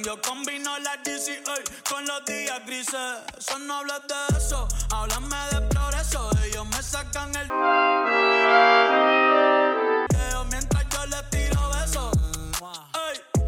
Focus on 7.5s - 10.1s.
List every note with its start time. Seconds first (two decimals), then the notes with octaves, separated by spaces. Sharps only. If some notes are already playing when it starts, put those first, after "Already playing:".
Already playing: C4 D#4 G4
7.61 F5
8.04 A#3 C#4 E4 G4 E5
8.46 F5
8.88 C4 D#4 G4 D#5
9.30 D5
9.72 B3 E4 G4 A4